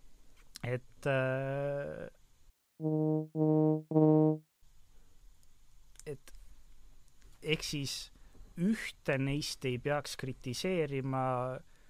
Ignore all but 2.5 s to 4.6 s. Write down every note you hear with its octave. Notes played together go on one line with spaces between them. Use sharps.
D#3
D#3
D#3